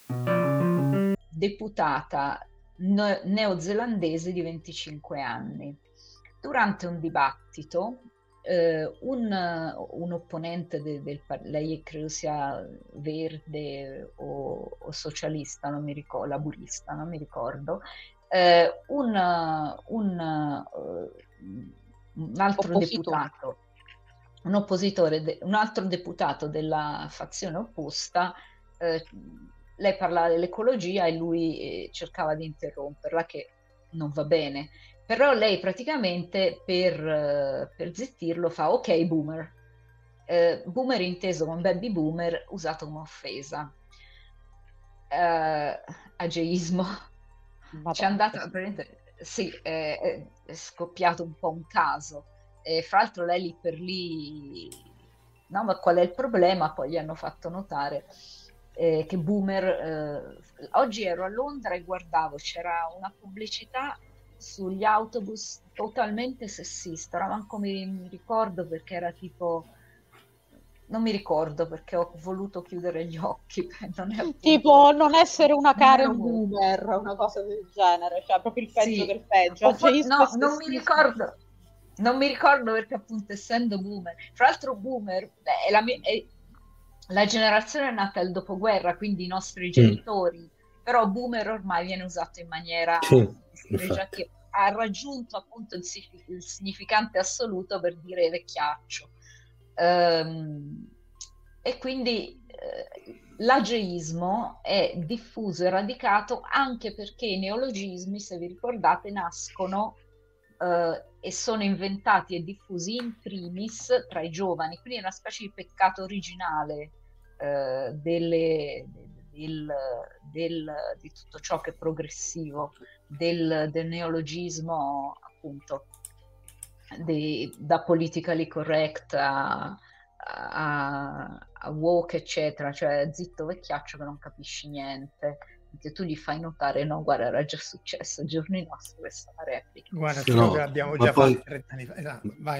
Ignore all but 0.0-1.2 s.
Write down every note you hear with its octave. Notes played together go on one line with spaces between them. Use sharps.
B2
F3 D5
C#3
F3
C#3
G3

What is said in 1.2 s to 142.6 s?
deputata no- neozelandese di 25 anni. Durante un dibattito, eh, un, un, opponente de, del lei credo sia verde o, o, socialista, non mi ricordo, laburista, non mi ricordo, eh, un, un, uh, un, altro deputato, un oppositore, de, un altro deputato della fazione opposta eh, lei parlava dell'ecologia e lui eh, cercava di interromperla, che non va bene. Però lei praticamente per, eh, per zittirlo fa ok boomer. Eh, boomer inteso come baby boomer usato come offesa. Eh, ageismo. C'è andato, sì, è, è, scoppiato un po' un caso. E fra l'altro lei lì per lì, no, ma qual è il problema? Poi gli hanno fatto notare eh, che boomer. Eh, oggi ero a Londra e guardavo, c'era una pubblicità sugli autobus totalmente sessista, ora manco mi ricordo perché era tipo non mi ricordo perché ho voluto chiudere gli occhi. Non appunto... Tipo non essere una Karen boomer, una cosa del genere, cioè proprio il peggio sì. del peggio. Cioè, no, non mi ricordo. Non mi ricordo perché appunto essendo boomer, fra l'altro boomer beh, è, la mia, è la generazione è nata al dopoguerra, quindi i nostri mm. genitori, però boomer ormai viene usato in maniera sì, che ha raggiunto appunto il, il, significante assoluto per dire vecchiaccio. Um, e quindi eh, l'ageismo è diffuso e radicato anche perché i neologismi, se vi ricordate, nascono eh, e sono inventati e diffusi in primis tra i giovani, quindi è una specie di peccato originale eh, delle, del, del, di tutto ciò che è progressivo, del, del neologismo appunto di, da politically correct a, a, a, woke eccetera, cioè zitto vecchiaccio che non capisci niente. Che tu gli fai notare no guarda era già successo giorni nostri questa replica. Guarda no, l'abbiamo già poi, fatto 30 anni fa. Esatto, vai,